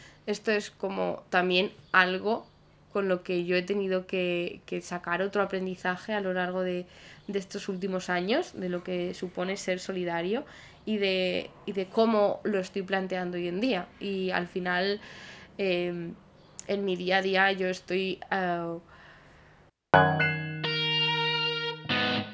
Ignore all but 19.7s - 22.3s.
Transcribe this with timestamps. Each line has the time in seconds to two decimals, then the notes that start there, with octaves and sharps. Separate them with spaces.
19.94 F#2 D#3 F#6 G#6
20.20 F#6 C7 E7
20.65 A#4
21.91 G#2 B3